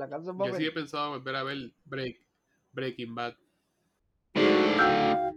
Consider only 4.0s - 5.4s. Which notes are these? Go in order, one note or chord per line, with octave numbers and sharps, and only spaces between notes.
A2 D3 G#3 D#4 F#4 G#4 C5 D5
C#2 F#4 F5 G5 E6 F6 G6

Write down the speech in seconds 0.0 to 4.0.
La casa de Yo papel. sí he pensado volver a ver Break, Breaking Bad.